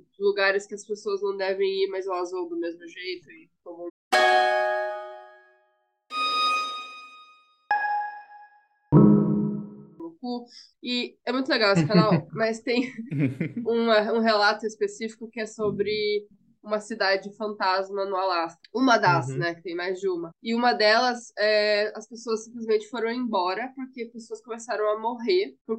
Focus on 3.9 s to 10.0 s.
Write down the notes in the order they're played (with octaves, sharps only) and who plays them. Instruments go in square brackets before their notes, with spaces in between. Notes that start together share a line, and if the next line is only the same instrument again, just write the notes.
[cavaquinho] F#4 D#5 G#5
[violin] D#6
[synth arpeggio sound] G#5
D3 D#3 F3 G#3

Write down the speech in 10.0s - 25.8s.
no cu. E é muito legal esse canal, mas tem uma- um relato específico que é sobre uma cidade fantasma no Alasca. Uma das, Uhum. né? Que tem mais de uma. E uma delas, é, as pessoas simplesmente foram embora porque pessoas começaram a morrer por